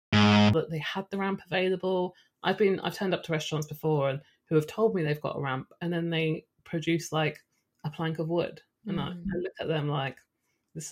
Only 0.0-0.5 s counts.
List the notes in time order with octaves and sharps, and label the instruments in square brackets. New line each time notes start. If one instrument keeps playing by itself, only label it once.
[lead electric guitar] G#2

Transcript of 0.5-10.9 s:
that they had the ramp available. I've been I've turned up to restaurants before and who have told me they've got a ramp and then they produce like a plank of wood and mm. I, I look at them like, this